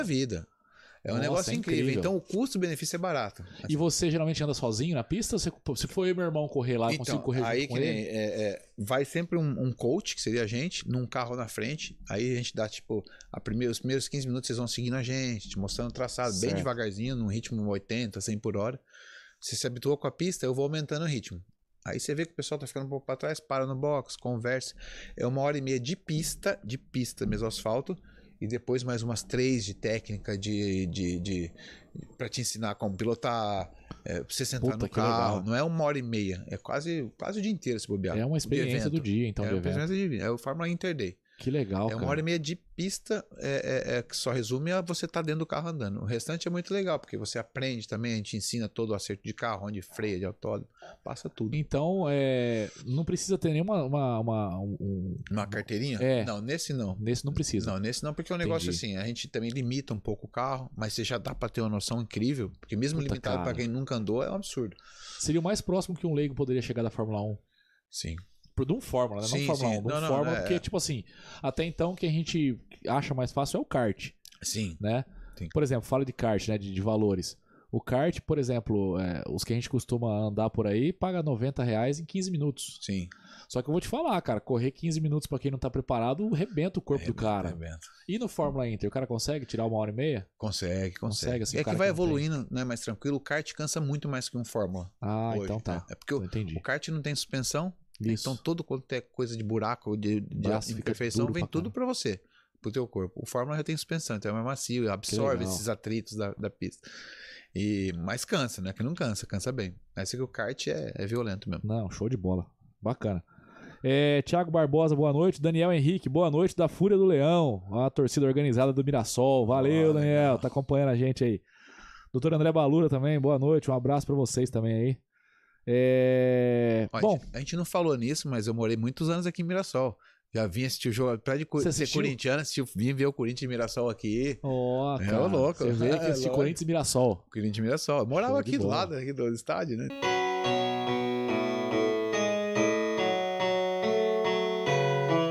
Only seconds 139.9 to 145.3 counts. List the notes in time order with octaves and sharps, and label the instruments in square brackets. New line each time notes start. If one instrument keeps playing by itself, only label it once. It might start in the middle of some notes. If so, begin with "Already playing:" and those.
Already playing: [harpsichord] C#4
F#3 B4
B2 C#5
B2
A2
A2
G#3 D#5
A2 D#5
F#3
F#3
A3
F#3
C#3 B4
E3